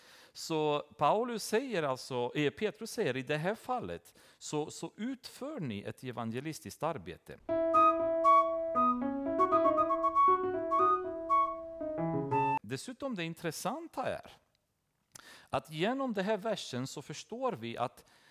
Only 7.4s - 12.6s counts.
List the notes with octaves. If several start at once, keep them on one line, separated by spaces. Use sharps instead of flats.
E4
E4 D#6
E4
C#6
B3 D#6
C#4
E4
F#4 C#6
E4 D#6
D#4 C#6
E4 D#6
C#6
C#6
C#6
F#4
F#4
E4
C#6
F#4 D#6
E4
C#6
D#4
E3
C#3
C#3 A5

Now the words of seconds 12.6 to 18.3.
Dessutom det intressanta är att genom den här versen så förstår vi att,